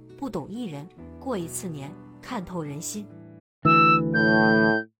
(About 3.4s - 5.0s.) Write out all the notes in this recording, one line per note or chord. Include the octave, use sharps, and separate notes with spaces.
D2 E3 E6
A2 G6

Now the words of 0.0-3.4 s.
不懂一人，过一次年看透人心。